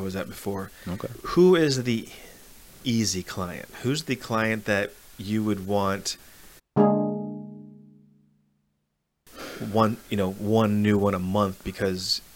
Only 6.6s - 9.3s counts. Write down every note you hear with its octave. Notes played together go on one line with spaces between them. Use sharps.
D3 G#3 A#3 D4 G#4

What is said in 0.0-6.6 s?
I was at before. Okay. Who is the easy client? Who's the client that you would want